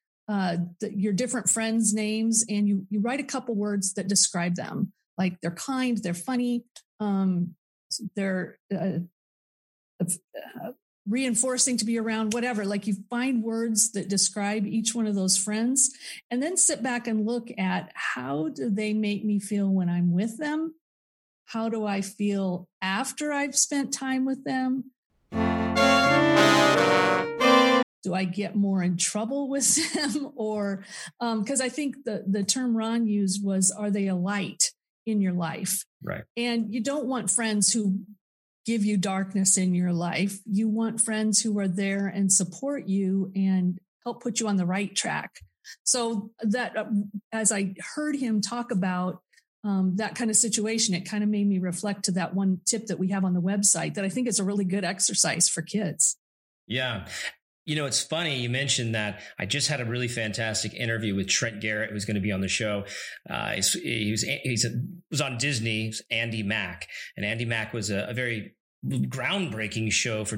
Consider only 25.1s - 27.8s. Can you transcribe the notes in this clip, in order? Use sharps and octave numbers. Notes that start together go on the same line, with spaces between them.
F2 A3
A3 C4 C#5 F5
C#3 D4 E4
C3 G3 G#3
G2 A#2 F#3 A#4
A#3 C4 B4 C5 D5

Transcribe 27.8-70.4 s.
Do I get more in trouble with them? or because um, I think the, the term Ron used was, are they a light in your life? Right. And you don't want friends who give you darkness in your life. You want friends who are there and support you and help put you on the right track. So that uh, as I heard him talk about um, that kind of situation, it kind of made me reflect to that one tip that we have on the website that I think is a really good exercise for kids. Yeah. You know, it's funny you mentioned that. I just had a really fantastic interview with Trent Garrett, who's going to be on the show. Uh, he was he was on Disney, Andi Mack, and Andi Mack was a, a very groundbreaking show for